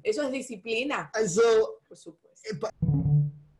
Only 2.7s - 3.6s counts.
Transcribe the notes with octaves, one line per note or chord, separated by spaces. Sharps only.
E3
D3
C#4
D#3
D3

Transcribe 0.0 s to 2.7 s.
Eso es disciplina, And so, por supuesto.